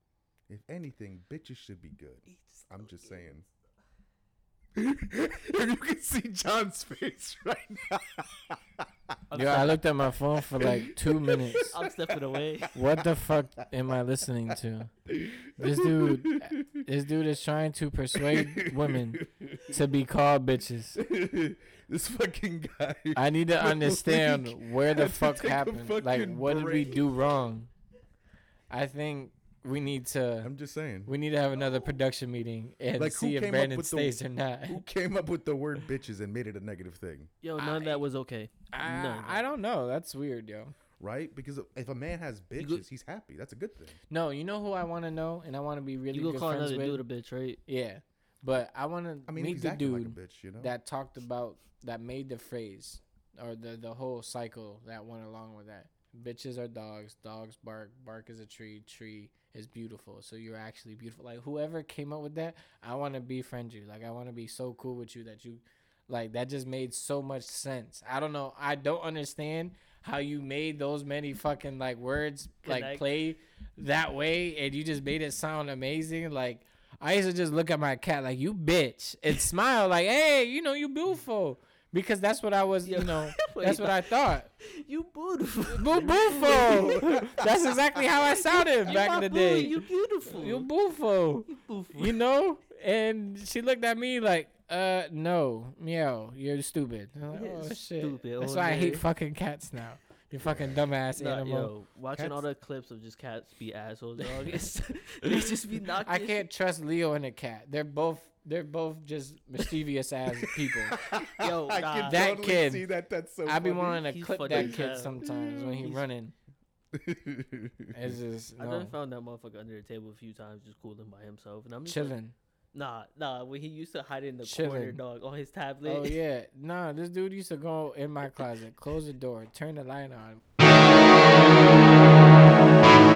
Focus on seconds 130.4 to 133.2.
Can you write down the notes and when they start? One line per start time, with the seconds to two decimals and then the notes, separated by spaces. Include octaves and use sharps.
130.60 D#3 E3 A3 D#4 F#4 C#5
132.84 A2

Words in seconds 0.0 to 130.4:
If anything, bitches should be good. I'm just saying. if you can see John's face right now. Yo, I looked at my phone for like two minutes. I'm stepping away. What the fuck am I listening to? This dude, this dude is trying to persuade women to be called bitches. this fucking guy. I need to understand where the fuck happened. Like, fucking what did we do wrong? I think we need to I'm just saying. we need to have another production meeting and Like, who see if came up Brandon with the- stays or not. Who came up with the word bitches and made it a negative thing? Yo, none of that was okay. None of I, I don't know. That's weird, yo. Right? Because if a man has bitches, go- he's happy. That's a good thing. No, you know who I want to know, and I want to be really You good gonna call friends another with. dude a bitch, right? Yeah, but I want to I mean, meet he's the dude like a bitch, you know? that talked about that made the phrase or the the whole cycle that went along with that. Bitches are dogs. Dogs bark. Bark is a tree. Tree is beautiful. So you're actually beautiful. Like whoever came up with that, I want to befriend you. Like I want to be so cool with you that you, like that just made so much sense. I don't know. I don't understand how you made those many fucking like words like play that way, and you just made it sound amazing. Like I used to just look at my cat like you bitch and smile like, hey, you know you beautiful. Because that's what I was, you know, that's what I thought. You beautiful. Boo beautiful. That's exactly how I sounded back in the day. You beautiful. You beautiful. You beautiful. You know? And she looked at me like, uh, no, meow, you're stupid. Like, oh shit. Stupid, That's why I hate fucking cats now. You fucking dumbass Nah, animal. yo, watching all the clips of just cats be assholes, dog. They just be knocking. I can't trust Leo and a cat. They're both they're both just mischievous ass people. Yo, I nah. can That totally kid. see that. That's so I be funny. wanting to He's clip that kid hell. sometimes when he He's- running. It's just I no. done found that motherfucker under the table a few times, just cooling by himself, and I'm just like, chilling. Nah, nah. When he used to hide in the corner, dog, on his tablet. Oh yeah, nah. This dude used to go in my closet, close the door, turn the light on